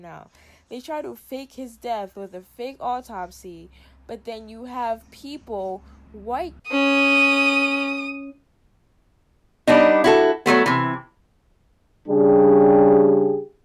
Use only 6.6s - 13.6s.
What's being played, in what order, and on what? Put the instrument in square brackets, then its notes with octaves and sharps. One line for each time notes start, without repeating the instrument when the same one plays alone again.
[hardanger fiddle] C#4 [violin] D#6
[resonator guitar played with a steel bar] G3 B3 D4 D#4
E4 F#4 A4
F#3 G#3 A3 B3
C3 E3
[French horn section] C#3 G3 D4 G4 G#4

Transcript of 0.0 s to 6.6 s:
now. They try to fake his death with a fake autopsy, but then you have people, white